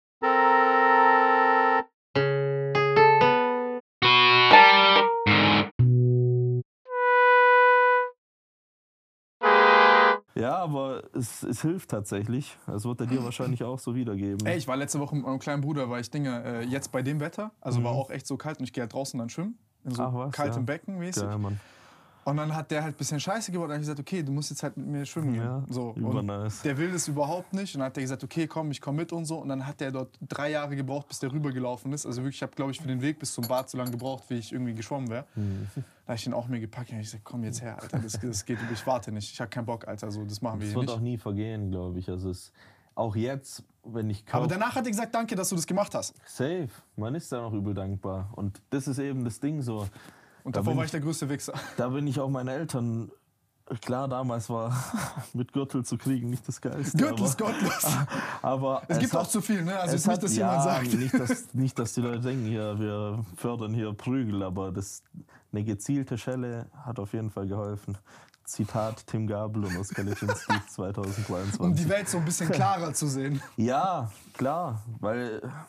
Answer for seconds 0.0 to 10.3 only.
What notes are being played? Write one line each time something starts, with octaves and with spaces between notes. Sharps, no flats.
C4 A4 A#4 A5 A#5
C#3
G#4
A4
B3
F#4 B4
G3 A#4 A5
A#4
G#2 D3
B2
B4
G#3 A#3 G4 G#4 B4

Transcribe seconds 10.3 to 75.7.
ja, aber es, es hilft tatsächlich. Das wird er dir wahrscheinlich auch so wiedergeben. Ey, ich war letzte Woche mit meinem kleinen Bruder, weil ich Dinge, äh, jetzt bei dem Wetter, also war auch echt so kalt und ich gehe halt draußen dann schwimmen. In so Mhm. Ach was, kaltem ja. Becken mäßig. Geil, Mann. Und dann hat der halt ein bisschen scheiße geworden. Dann habe ich gesagt, okay, du musst jetzt halt mit mir schwimmen gehen. Ja, so. Und nice. Der will das überhaupt nicht. Und dann hat der gesagt, okay, komm, ich komme mit und so. Und dann hat der dort drei Jahre gebraucht, bis der rübergelaufen ist. Also wirklich, ich habe, glaube ich, für den Weg bis zum Bad so lange gebraucht, wie ich irgendwie geschwommen wäre. Mhm. Da habe ich den auch mir gepackt. Und ich gesagt, komm jetzt her, Alter, das, das geht, ich warte nicht. Ich habe keinen Bock, Alter, so, das machen wir hier wird nicht. auch nie vergehen, glaube ich. Also es, auch jetzt, wenn ich Aber Körper- danach hat er gesagt, danke, dass du das gemacht hast. Safe. Man ist da noch übel dankbar. Und das ist eben das Ding so. Und Da davor bin war ich der größte Wichser. Da bin ich auch meinen Eltern. Klar, damals war mit Gürtel zu kriegen nicht das Geilste. Gürtel ist gottlos. aber Es gibt auch zu viel, ne? Also es jetzt nicht, hat- dass ja, jemand sagt. Nicht dass, nicht, dass die Leute denken, hier, wir fördern hier Prügel, aber das, eine gezielte Schelle hat auf jeden Fall geholfen. Zitat Tim Gabel und Oskar Leczynski 2022. Um die Welt so ein bisschen klarer zu sehen. Ja, klar, weil